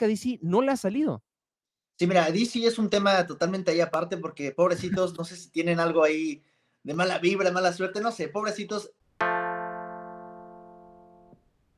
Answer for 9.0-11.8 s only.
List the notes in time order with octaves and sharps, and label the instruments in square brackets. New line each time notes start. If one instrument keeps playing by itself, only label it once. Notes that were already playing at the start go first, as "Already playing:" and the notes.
[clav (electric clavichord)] F3 A3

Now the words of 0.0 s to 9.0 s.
que a DC no le ha salido. Sí, mira, DC es un tema totalmente ahí aparte porque pobrecitos, no sé si tienen algo ahí de mala vibra, mala suerte, no sé, pobrecitos.